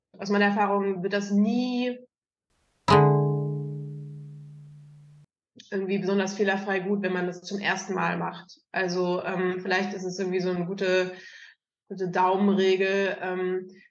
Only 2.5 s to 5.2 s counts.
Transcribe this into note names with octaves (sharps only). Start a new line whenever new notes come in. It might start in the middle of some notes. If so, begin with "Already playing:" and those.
D3 G#3 E4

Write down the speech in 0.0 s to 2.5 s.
aus meiner Erfahrung wird das nie